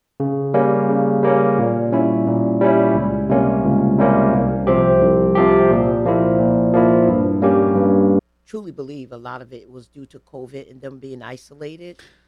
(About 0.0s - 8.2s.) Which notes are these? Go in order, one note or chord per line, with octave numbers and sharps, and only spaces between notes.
C#3
G3 A#3 C#4
C#3
G3 A#3 C#4
A#2
G3 C#4 E4
A#2
G3 C#4 E4
C#2
C3 G3 A#3 C#4
C#2
C3 G3 A#3 C#4
C2
C3 F3 C4 G4
C2
C3 F3 C4 G4
A#2
F3 A#3 E4
A#2
F3 A#3 E4
G2
G3 A#3 C#4 G4
G2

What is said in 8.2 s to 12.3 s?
truly believe a lot of it was due to COVID and them being isolated,